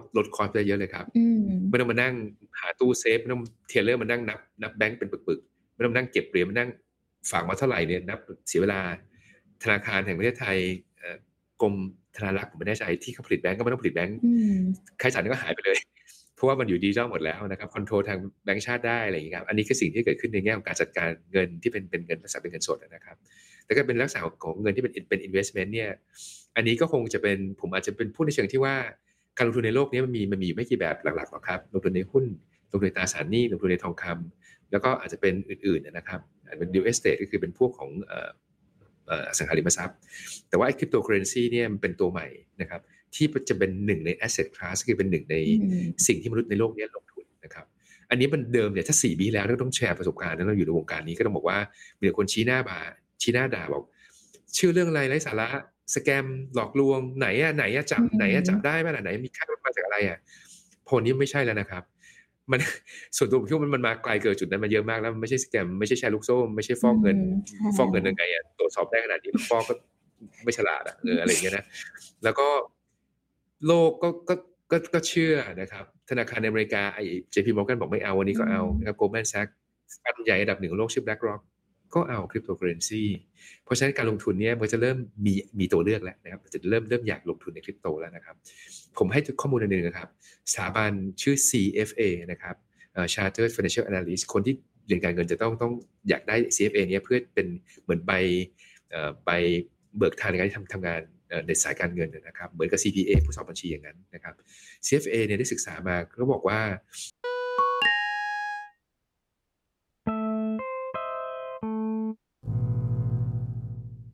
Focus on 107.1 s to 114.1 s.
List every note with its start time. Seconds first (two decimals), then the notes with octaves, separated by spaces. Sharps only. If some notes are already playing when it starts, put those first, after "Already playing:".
107.24 B4
107.58 C#6
107.82 G#5 A#6 F7
110.07 A3 E5
110.59 C5
110.94 C5 D#5 E5
111.63 A3
112.45 A1 B2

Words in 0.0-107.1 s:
ลด cost ได้เยอะเลยครับ ไม่ต้องมานั่ง หาตู้เซฟไม่ต้อง teller มานั่งนับนับแบงก์เป็นปึกๆไม่ต้องนั่งเก็บเหรียญมานั่ง ฝากมาเท่าไหร่เนี่ยนับเสียเวลาธนาคารแห่งประเทศไทยกรมธนารักษ์ผมไม่แน่ใจที่เขาผลิตแบงก์ก็ไม่ต้องผลิตแบงก์ค่าใช้จ่ายก็หายไปเลย เพราะว่ามันอยู่ดิจิทัลหมดแล้วนะครับ control ทางแบงก์ชาติได้อะไรอย่างเงี้ยครับอันนี้คือสิ่งที่เกิดขึ้นในแง่ของการจัดการเงินที่เป็นเป็นเงินลักษณะเป็นเงินสดนะครับ แต่ก็เป็นลักษณะของเงินที่เป็นเป็น investment เนี่ย อันนี้ก็คงจะเป็นผมอาจจะเป็นพูดในเชิงที่ว่าการลงทุนในโลกนี้มันมีมันมีไม่กี่แบบหลักๆหรอกครับลงทุนในหุ้นลงทุนในตราสารหนี้ลงทุนในทองคำแล้วก็อาจจะเป็นอื่นๆนะครับ เป็น real estate ก็คือเป็นพวกของ สังหาริมทรัพย์แต่ว่าไอ้คริปโตเคอเรนซีเนี่ยมันเป็นตัวใหม่นะครับ ที่จะเป็นหนึ่งใน asset class คือเป็นหนึ่งใน สิ่งที่มนุษย์ในโลกนี้ลงทุนนะครับอันนี้มันเดิมเนี่ยถ้าสี่ปีแล้วเราต้องแชร์ประสบการณ์นั้นเราอยู่ในวงการนี้ก็ต้องบอกว่ามีคนชี้หน้าบาชี้หน้าด่าบอกชื่อเรื่องอะไรไร้สาระสแกมหลอกลวงไหนอะไหนอะจับไหนอะจับได้ไหมล่ะไหนมีค่ามาจากอะไรอะพอนี้ไม่ใช่แล้วนะครับมันส่วนตัวผมคิดว่ามันมาไกลเกินจุดนั้นมาเยอะมากแล้วไม่ใช่สแกมไม่ใช่แชร์ลูกโซ่ไม่ใช่ฟอกเงินฟอกเงินยังไงอะตรวจสอบได้ขนาดนี้ฟอกก็ไม่ฉลาดอะเอออะไรเงี้ยนะแล้วก็โลกก็ก็ ก็ก็เชื่อนะครับ ธนาคารในอเมริกาไอ้ JP Morgan บอกไม่เอาวันนี้ก็เอานะครับ Goldman Sachs ฟันใหญ่อันดับหนึ่งของโลกชื่อ BlackRock ก็เอาคริปโตเคอเรนซีเพราะฉะนั้นการลงทุนเนี้ยมันจะเริ่มมีมีตัวเลือกแล้วนะครับจะเริ่มเริ่มอยากลงทุนในคริปโตแล้วนะครับผมให้ข้อมูลอันหนึ่งนะครับสถาบัน ชื่อ CFA นะครับ Chartered Financial Analyst คนที่ เรียนการเงินจะต้องต้อง อยากได้ CFA เนี้ยเพื่อเป็น เหมือนใบใบเบิกทางในการทำทำงาน ในสายการเงินนะครับ เหมือนกับ CPA ผู้สอบบัญชีอย่างนั้นนะครับ CFA เนี่ยได้ศึกษามาเขาบอกว่า